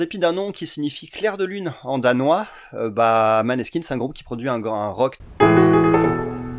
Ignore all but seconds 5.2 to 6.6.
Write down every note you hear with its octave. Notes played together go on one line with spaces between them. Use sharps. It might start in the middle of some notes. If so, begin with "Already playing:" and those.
A2 E3 G#3 G#4
F#4
G#4
G#4
A4
B2 A4